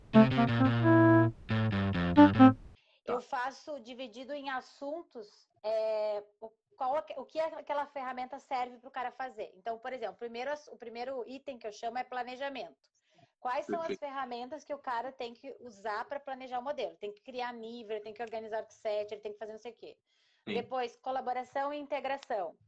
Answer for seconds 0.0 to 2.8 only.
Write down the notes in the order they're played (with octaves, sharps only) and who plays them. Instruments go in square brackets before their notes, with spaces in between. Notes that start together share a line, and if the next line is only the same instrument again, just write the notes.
[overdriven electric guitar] C3 [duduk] A3
[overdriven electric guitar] C3
[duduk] A#3
[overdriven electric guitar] A#2
[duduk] C4
[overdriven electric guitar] A#2
[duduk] E4
[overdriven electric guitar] A2
G2
F2
[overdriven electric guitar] G2 [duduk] D4
[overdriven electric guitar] A2 [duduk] C4